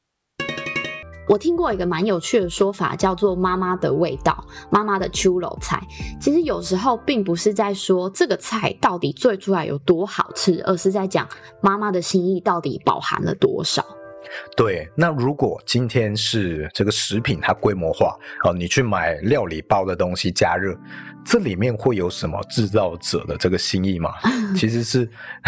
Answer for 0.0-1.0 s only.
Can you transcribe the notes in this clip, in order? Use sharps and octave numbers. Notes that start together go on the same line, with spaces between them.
C#5
D#5
C#5
D#5
C#5
D#5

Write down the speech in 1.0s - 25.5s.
我听过一个蛮有趣的说法，叫做“妈妈的味道”，妈妈的手路菜。其实有时候并不是在说这个菜到底做出来有多好吃，而是在讲妈妈的心意到底饱含了多少。对，那如果今天是这个食品它规模化，哦，你去买料理包的东西加热，这里面会有什么制造者的这个心意吗？其实是